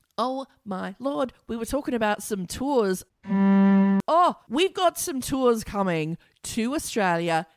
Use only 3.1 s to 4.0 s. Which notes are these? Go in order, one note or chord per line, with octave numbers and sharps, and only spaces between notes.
G3